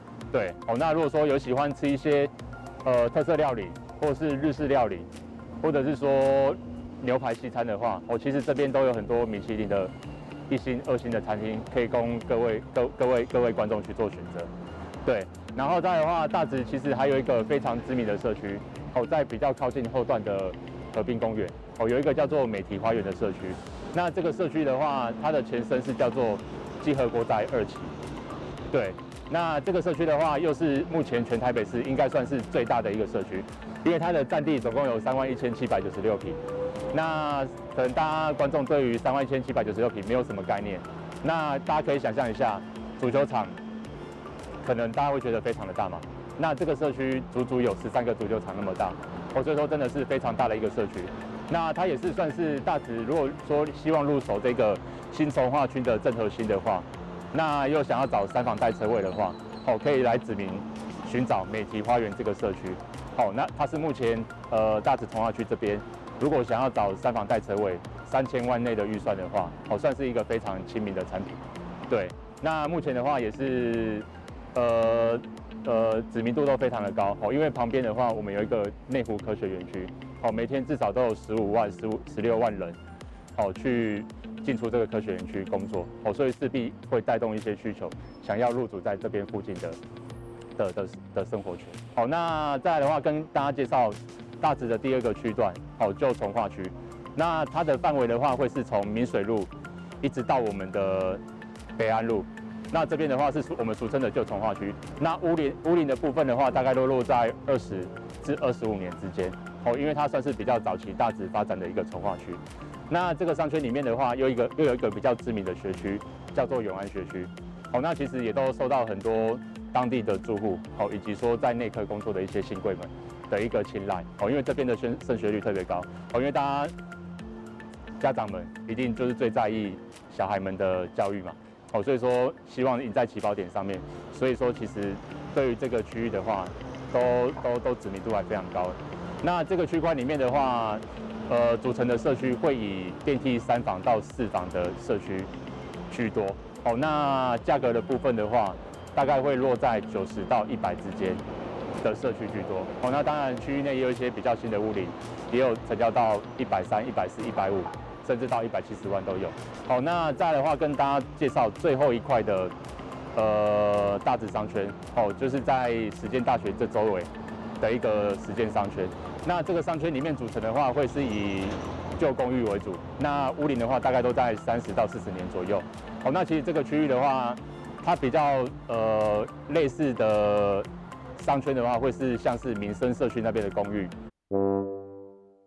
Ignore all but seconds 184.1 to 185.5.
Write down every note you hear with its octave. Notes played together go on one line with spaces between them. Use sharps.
G2